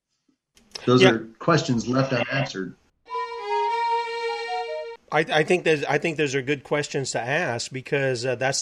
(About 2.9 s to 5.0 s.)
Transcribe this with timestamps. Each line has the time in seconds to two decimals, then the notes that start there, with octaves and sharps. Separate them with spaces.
3.10 A#4 B5
3.30 B5
3.40 G#4
3.49 A#5
3.69 A#4
4.28 G#5
4.47 F#5
4.67 D#5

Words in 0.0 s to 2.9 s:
Those yeah. are questions left unanswered.